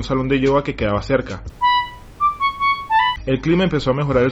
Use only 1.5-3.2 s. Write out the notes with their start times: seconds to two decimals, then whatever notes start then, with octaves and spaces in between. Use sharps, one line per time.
1.61 B5
2.20 D6
2.40 C#6
2.60 C#6
2.90 A5
2.99 B5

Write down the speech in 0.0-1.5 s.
salón de yoga que quedaba cerca.